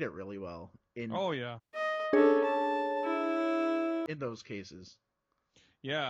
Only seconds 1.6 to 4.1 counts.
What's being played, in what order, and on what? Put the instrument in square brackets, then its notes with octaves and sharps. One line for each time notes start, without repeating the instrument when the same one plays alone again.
[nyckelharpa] D#5
[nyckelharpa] C#4 A4 [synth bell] D4 G#4 C#5
[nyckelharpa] A5
E4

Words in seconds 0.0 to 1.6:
it really well in Oh yeah,